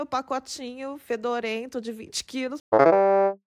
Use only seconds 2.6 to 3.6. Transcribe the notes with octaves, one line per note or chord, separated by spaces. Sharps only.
A2
C#3
E3
G3